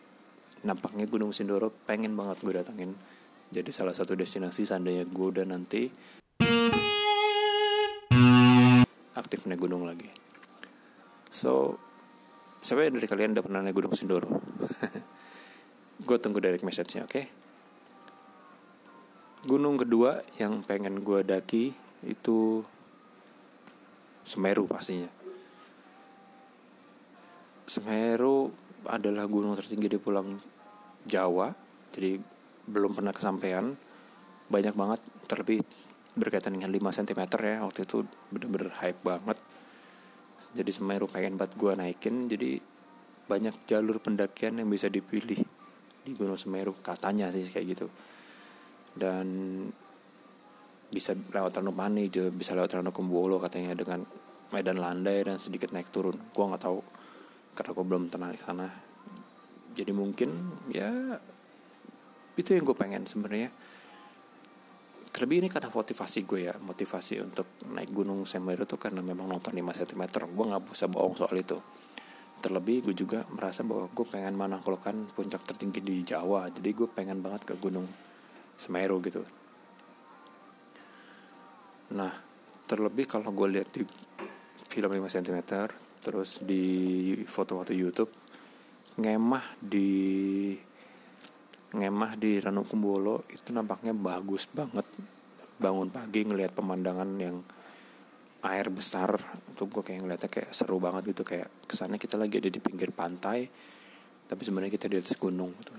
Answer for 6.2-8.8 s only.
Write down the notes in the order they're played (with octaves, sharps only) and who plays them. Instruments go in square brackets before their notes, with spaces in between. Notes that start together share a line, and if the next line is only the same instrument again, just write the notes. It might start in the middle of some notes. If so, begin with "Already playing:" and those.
[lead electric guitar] A#3
G#4
B2